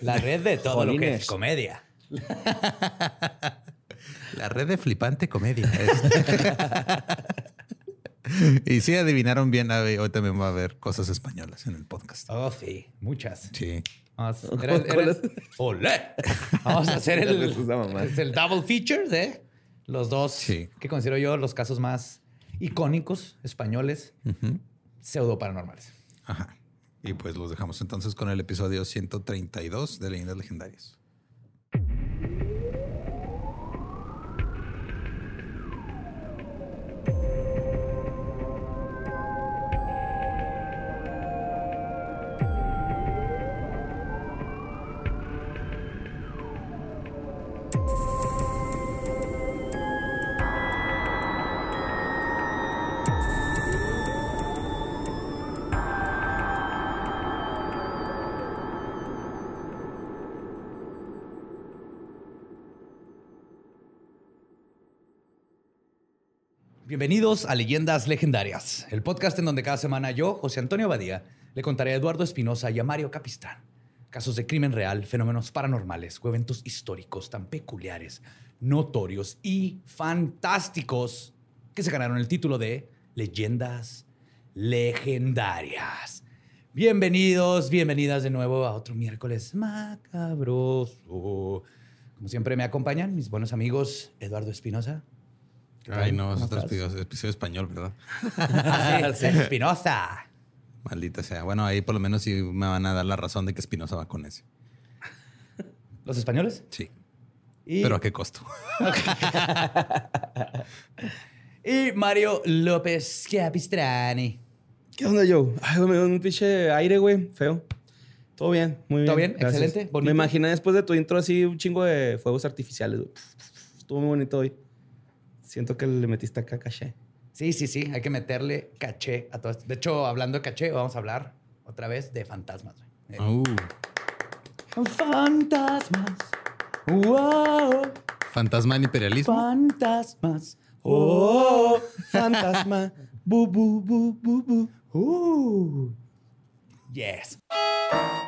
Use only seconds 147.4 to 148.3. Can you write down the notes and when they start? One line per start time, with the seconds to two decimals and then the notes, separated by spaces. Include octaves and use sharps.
147.51 G#4 E5
147.91 A1 D#3 D5 A#5